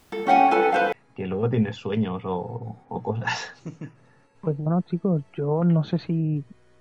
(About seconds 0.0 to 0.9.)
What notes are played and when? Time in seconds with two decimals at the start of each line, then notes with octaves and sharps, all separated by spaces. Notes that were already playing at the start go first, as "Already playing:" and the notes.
0.12 A4
0.27 C#4 G4 F#5 G#5
0.51 A4 B4 G#5 A5
0.72 B4 C5 F5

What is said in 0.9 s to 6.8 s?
que luego tienes sueños o, o cosas. Pues bueno, chicos, yo no sé si